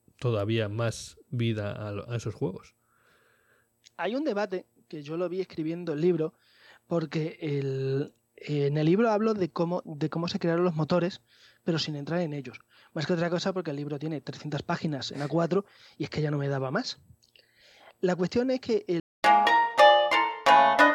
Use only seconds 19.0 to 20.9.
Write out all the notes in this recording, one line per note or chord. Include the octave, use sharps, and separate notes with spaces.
G#3 A#3
A#4 A#5
F3 G#4 D5
A4 A#4 C6
C#3 A3 A#3 B4
D4 B4 D#5